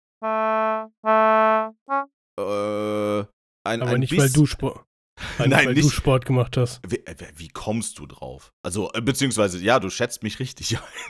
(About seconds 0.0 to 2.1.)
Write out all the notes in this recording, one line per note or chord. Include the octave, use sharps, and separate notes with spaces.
A3
A3
C#4